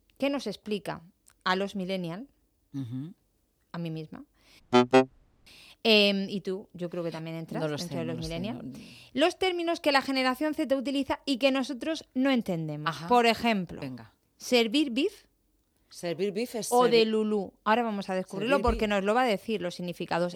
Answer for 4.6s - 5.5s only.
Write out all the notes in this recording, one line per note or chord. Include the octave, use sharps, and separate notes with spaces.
B2
C3